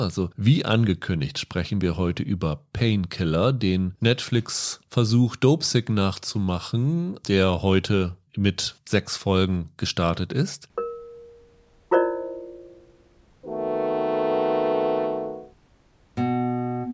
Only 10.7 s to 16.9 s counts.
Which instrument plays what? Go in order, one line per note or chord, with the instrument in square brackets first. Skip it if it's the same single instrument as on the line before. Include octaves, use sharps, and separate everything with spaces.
[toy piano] A#4
E4 F4 A#4 C5 D5 D#5
[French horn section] F2 D#3 A3 B3 F#4 B4
[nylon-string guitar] B2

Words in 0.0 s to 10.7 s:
Also wie angekündigt sprechen wir heute über Painkiller, den Netflix Versuch Dopesick nachzumachen, der heute mit sechs Folgen gestartet ist.